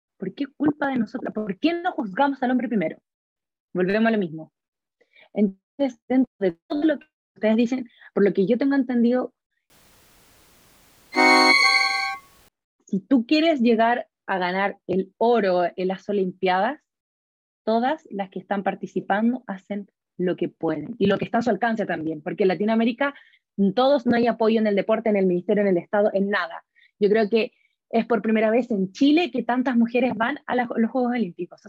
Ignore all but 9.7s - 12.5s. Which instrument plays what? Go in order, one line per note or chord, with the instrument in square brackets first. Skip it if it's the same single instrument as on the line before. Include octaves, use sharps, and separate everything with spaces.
[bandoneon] C4 D#4 F#4 [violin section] C#6 C7 C#7
[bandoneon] G5